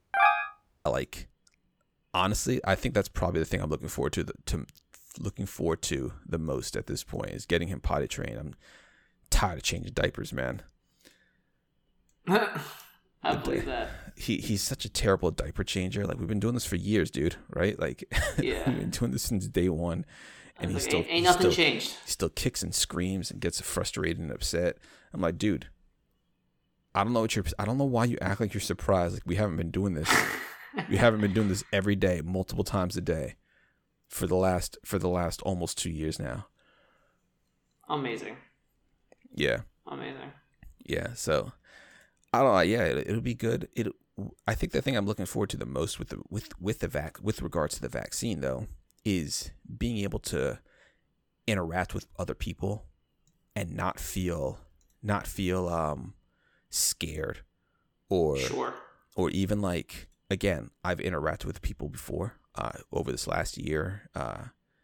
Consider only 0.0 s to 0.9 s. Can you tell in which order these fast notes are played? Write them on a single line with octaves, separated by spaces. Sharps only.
G5 F5 D6 G#5 D#6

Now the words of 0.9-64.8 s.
like honestly, I think that's probably the thing I'm looking forward to, the, to looking forward to the most at this point is getting him potty trained. I'm tired of changing diapers, man. I believe that. He he's such a terrible diaper changer. Like we've been doing this for years, dude. Right? Like yeah. we've been doing this since day one, and he like, still ain't, ain't nothing still, changed. He still kicks and screams and gets frustrated and upset. I'm like, dude, I don't know what you're. I don't know why you act like you're surprised. Like we haven't been doing this. we haven't been doing this every day, multiple times a day, for the last for the last almost two years now. Amazing. Yeah. Amazing. Yeah. So I don't know. Yeah, it, will be good. It. I think the thing I'm looking forward to the most with the with with the vac with regards to the vaccine though is being able to interact with other people and not feel not feel um scared or Sure. or even like again, I've interacted with people before uh, over this last year. Uh,